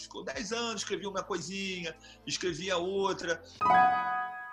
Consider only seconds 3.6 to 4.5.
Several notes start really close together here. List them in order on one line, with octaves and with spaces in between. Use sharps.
D#6 B5 F#5 G#6